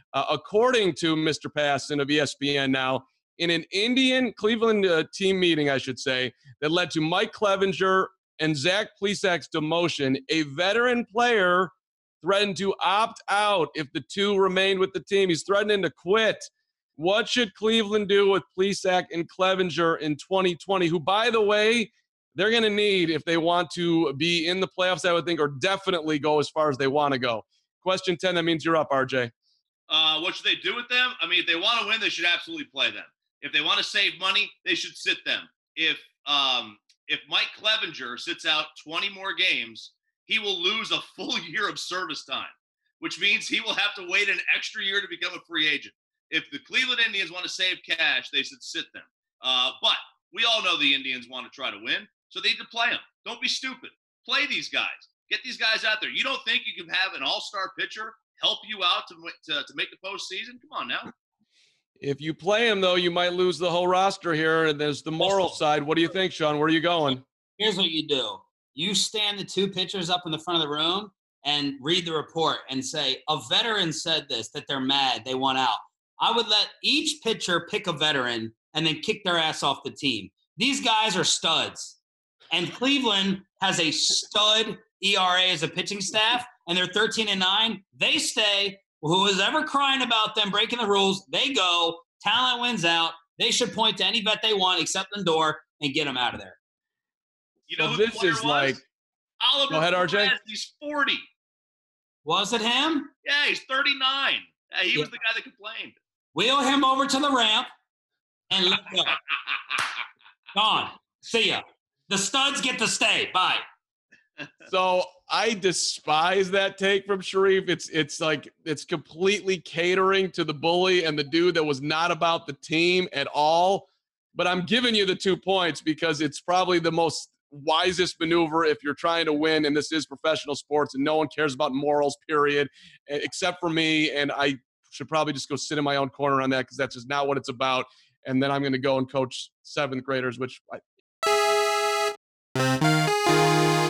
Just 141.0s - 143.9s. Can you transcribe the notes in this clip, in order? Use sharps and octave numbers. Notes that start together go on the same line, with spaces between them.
G#4 E5
C3 C4
D#3 F5
G#4
D#3 F4 G#4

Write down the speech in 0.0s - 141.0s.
Uh, according to Mr. Passan of ESPN now, in an Indian Cleveland uh, team meeting, I should say, that led to Mike Clevinger and Zach Plesac's demotion, a veteran player threatened to opt out if the two remained with the team. He's threatening to quit. What should Cleveland do with Plesac and Clevinger in 2020, who, by the way, they're going to need if they want to be in the playoffs, I would think, or definitely go as far as they want to go. Question 10, that means you're up, RJ. Uh, what should they do with them? I mean, if they want to win, they should absolutely play them. If they want to save money, they should sit them. If um, if Mike Clevinger sits out 20 more games, he will lose a full year of service time, which means he will have to wait an extra year to become a free agent. If the Cleveland Indians want to save cash, they should sit them. Uh, but we all know the Indians want to try to win, so they need to play them. Don't be stupid. Play these guys. Get these guys out there. You don't think you can have an all star pitcher help you out to, to, to make the postseason? Come on now. If you play him, though, you might lose the whole roster here. And there's the moral side. What do you think, Shan? Where are you going? Here's what you do you stand the two pitchers up in the front of the room and read the report and say, A veteran said this, that they're mad, they want out. I would let each pitcher pick a veteran and then kick their ass off the team. These guys are studs. And Cleveland has a stud ERA as a pitching staff, and they're 13 and 9, they stay. Who is ever crying about them breaking the rules, they go. Talent wins out. They should point to any bet they want except Lindor and get them out of there. You know, so this is was? like Oliver. Go ahead, RJ. Perez, he's 40. Was it him? Yeah, he's 39. he yeah. was the guy that complained. Wheel him over to the ramp and let go. Gone. See ya. The studs get to stay. Bye so I despise that take from Shariff. It's it's like it's completely catering to the bully and the dude that was not about the team at all. But I'm giving you the two points because it's probably the most wisest maneuver if you're trying to win and this is professional sports and no one cares about morals period except for me and I should probably just go sit in my own corner on that because that's just not what it's about and then I'm going to go and coach seventh graders, which I,